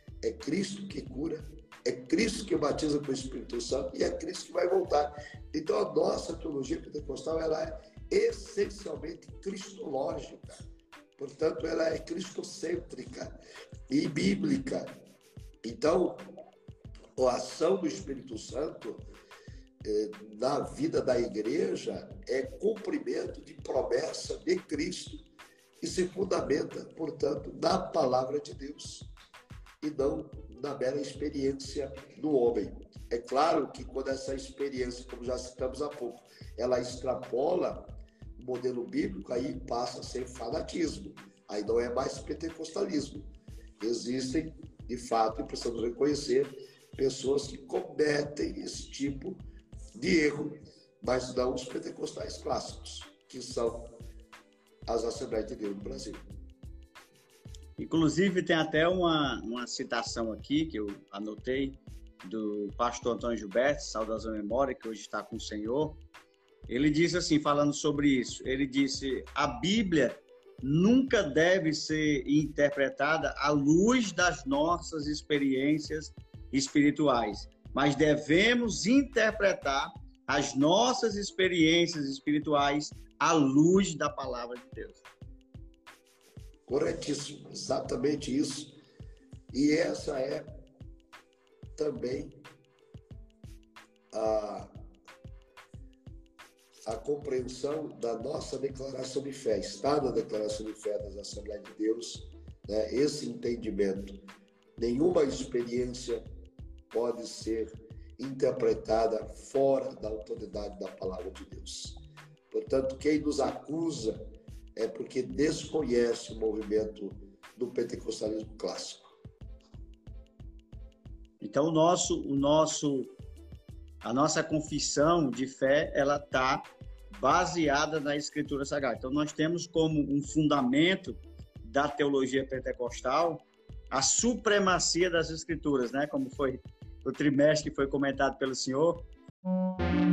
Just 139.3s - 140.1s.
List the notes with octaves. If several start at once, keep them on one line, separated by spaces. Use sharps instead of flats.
F#3
E2 F3
D4